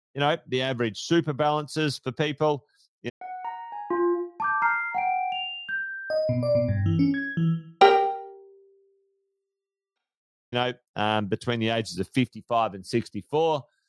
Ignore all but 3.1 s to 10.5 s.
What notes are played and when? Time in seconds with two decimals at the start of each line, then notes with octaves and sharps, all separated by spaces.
3.21 F#5
3.45 A#5
3.72 G#5
3.90 F4
4.40 A5 D6 G6
4.62 A#5 F6 C7
4.94 F#5 G5 D7
5.32 F7
5.69 G6
6.10 D#5
6.29 B2
6.43 D5
6.55 B2
6.68 G2
6.86 E3
6.99 C#4
7.14 G#6
7.37 E3
7.81 G4 A#4 G5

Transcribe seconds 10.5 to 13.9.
know, um, between the ages of 55 and 64,